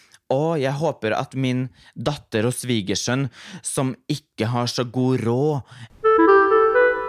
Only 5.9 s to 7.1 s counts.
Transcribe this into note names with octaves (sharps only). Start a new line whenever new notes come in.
A4
E4
G4
A4
B4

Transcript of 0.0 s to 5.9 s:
Å, jeg håper at min datter og svigersønn, som ikke har så god råd,